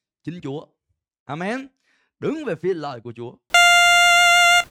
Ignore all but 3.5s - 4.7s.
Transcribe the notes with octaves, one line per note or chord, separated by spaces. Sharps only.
F5